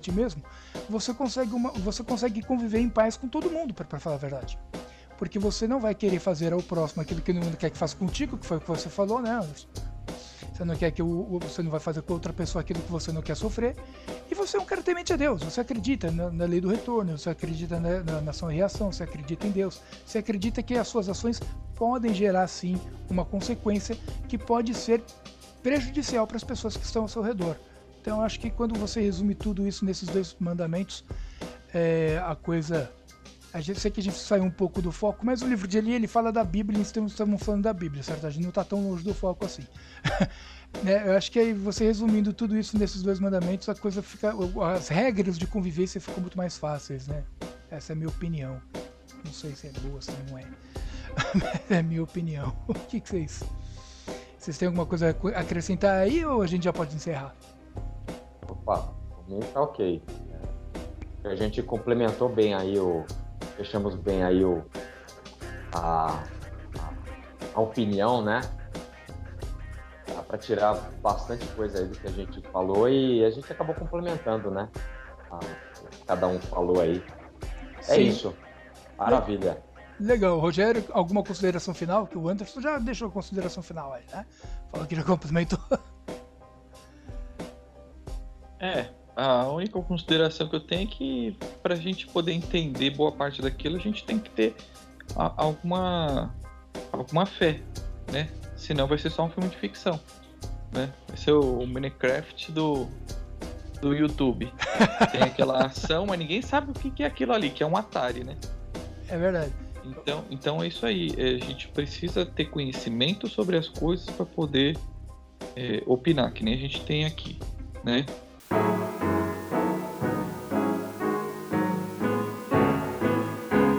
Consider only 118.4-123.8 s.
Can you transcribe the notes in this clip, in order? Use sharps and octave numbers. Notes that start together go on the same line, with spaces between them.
A2 F#3 A3 E4 G#4
F#2 E3 G#3
D#3 F#3 B3 E4 A4
C#2 B2 F#3 B3 D#4
G#2 F#3 C#4 E4 G#4
D#3 G#3 D#4 F#4
G#2 D#3 F#3
A2 G#3 B3
C#2 B2 A3 C#4 F#4
A2 E3 B3
C#2 C#3 G#3 B3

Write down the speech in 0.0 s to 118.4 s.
a ti mesmo, você consegue, uma, você consegue conviver em paz com todo mundo, para falar a verdade. Porque você não vai querer fazer ao próximo aquilo que todo mundo quer que faça contigo, que foi o que você falou, né, Anderson? Você não quer que o, você não vai fazer com outra pessoa aquilo que você não quer sofrer, e você é um cara temente a Deus, você acredita na, na lei do retorno, você acredita na, na, na ação reação, você acredita em Deus, você acredita que as suas ações podem gerar sim uma consequência que pode ser prejudicial para as pessoas que estão ao seu redor. Então, acho que quando você resume tudo isso nesses dois mandamentos, é, a coisa. A gente sei que a gente saiu um pouco do foco, mas o livro de Eli ele fala da Bíblia, então estamos falando da Bíblia, certo? A gente não está tão longe do foco assim. né? Eu acho que aí você resumindo tudo isso nesses dois mandamentos, a coisa fica. As regras de convivência ficam muito mais fáceis, né? Essa é a minha opinião. Não sei se é boa, se não é. é a minha opinião. O que, que vocês. Vocês têm alguma coisa a acrescentar aí ou a gente já pode encerrar? Opa, tá ok. A gente complementou bem aí o. Fechamos bem aí o. A, a, opinião, né? Para tirar bastante coisa aí do que a gente falou e a gente acabou complementando, né? A, cada um falou aí. É Sim. isso. Maravilha. Legal. Rogério, alguma consideração final? Que o Anderson já deixou a consideração final aí, né? Falou que já complementou. É, a única consideração que eu tenho é que para a gente poder entender boa parte daquilo, a gente tem que ter a, alguma, alguma fé, né? Senão vai ser só um filme de ficção, né? Vai ser o, o Minecraft do, do YouTube. Tem aquela ação, mas ninguém sabe o que, que é aquilo ali, que é um Atari, né? É verdade. Então, então é isso aí. É, a gente precisa ter conhecimento sobre as coisas para poder é, opinar, que nem a gente tem aqui, né?